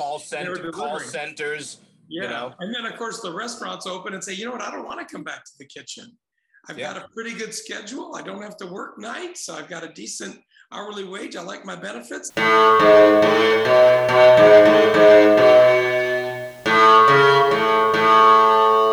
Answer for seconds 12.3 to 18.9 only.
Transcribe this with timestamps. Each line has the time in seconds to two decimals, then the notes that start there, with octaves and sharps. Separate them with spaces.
12.37 A2
12.79 G#2
13.22 A2
13.65 B2
14.09 B2
14.37 G#2
14.65 A2
14.94 G#2
15.37 B2
16.66 A2
17.08 C#3
17.51 A2
17.94 A2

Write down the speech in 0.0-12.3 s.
Call, center, call centers. Yeah. You know? And then, of course, the restaurants open and say, you know what, I don't want to come back to the kitchen. I've yeah. got a pretty good schedule. I don't have to work nights. I've got a decent hourly wage. I like my benefits.